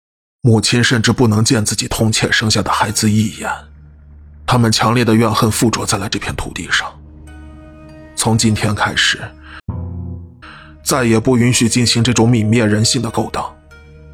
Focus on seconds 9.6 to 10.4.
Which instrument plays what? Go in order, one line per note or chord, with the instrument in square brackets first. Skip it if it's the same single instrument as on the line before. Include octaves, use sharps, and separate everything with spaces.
[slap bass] F2 B2 E3 F3